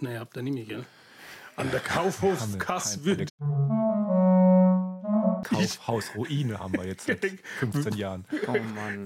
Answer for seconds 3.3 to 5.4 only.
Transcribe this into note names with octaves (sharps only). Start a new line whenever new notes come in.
D3
C#3
A3
G#3
F#3
G#3
A3
F#3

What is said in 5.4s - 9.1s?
Kaufhausruine haben wir jetzt seit 15 Jahren. Oh Mann.